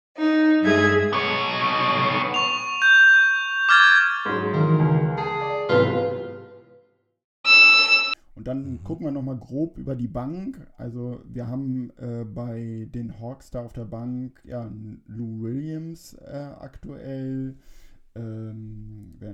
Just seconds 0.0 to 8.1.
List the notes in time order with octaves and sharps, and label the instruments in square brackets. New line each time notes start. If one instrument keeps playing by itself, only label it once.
[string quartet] D#4
G2 G#3 G#4 E5 G#6
[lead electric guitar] B3 C#5
[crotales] C#6 F7
G6
D6 F6 G#6 A6
[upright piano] G#2 F#3
[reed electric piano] D#3 E3 [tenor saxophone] A#3
[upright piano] C#2
[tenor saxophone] G#4 [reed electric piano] A5
[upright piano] D5
[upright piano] B1 C3 E3 [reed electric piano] G#2 [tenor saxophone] F4 [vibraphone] B4
[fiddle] E6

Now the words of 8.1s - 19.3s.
Und dann mhm. gucken wir nochmal grob über die Bank. Also wir haben äh, bei den Hawks da auf der Bank ja Lou Williams äh, aktuell, ähm,